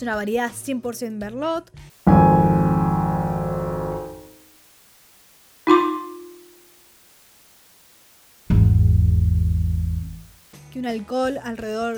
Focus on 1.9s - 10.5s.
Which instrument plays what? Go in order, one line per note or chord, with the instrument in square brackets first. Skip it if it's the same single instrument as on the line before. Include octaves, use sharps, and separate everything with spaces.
[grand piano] G#1 F2 G#5
[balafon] D#4 F4 C6 D6
[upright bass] G#1 E2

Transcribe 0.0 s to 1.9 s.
una variedad 100% Merlot,